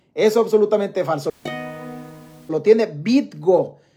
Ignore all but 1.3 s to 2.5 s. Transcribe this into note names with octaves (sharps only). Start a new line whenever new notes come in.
D#3 B3 D#5 F#5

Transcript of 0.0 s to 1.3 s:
Eso es absolutamente falso.